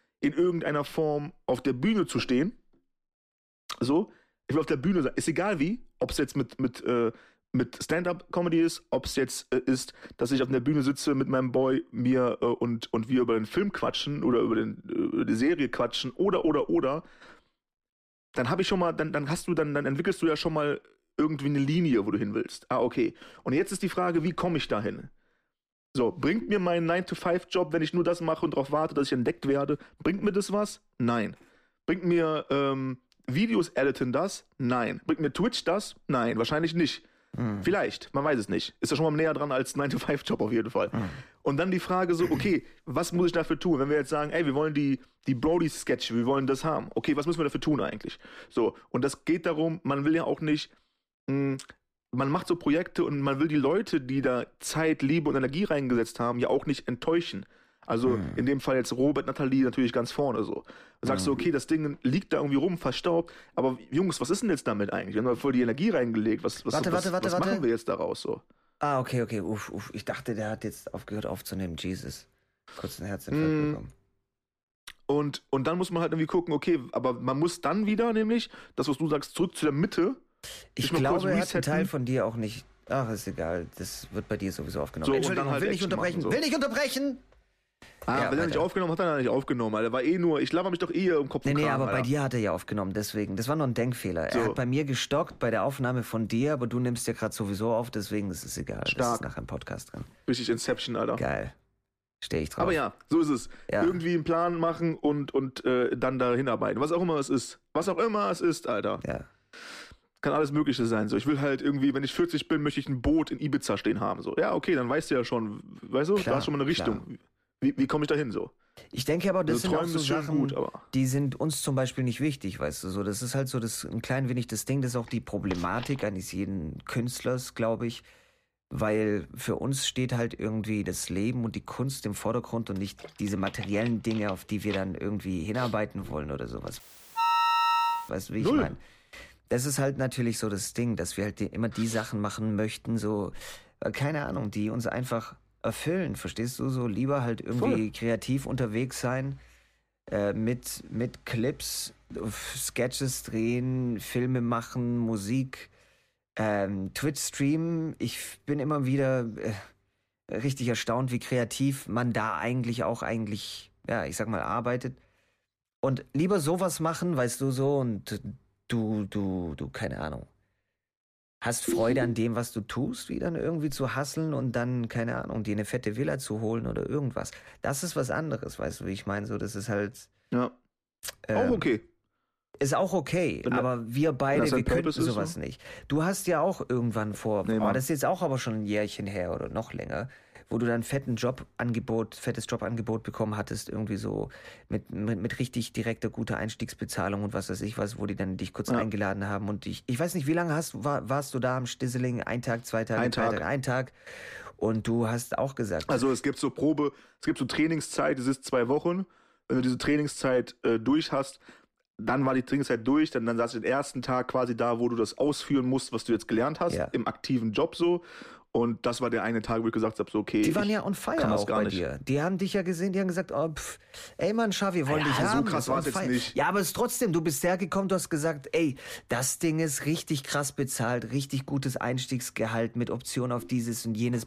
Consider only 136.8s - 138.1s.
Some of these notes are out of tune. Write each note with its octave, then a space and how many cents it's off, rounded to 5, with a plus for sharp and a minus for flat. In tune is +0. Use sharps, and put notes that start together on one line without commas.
A#5 +0 E6 +0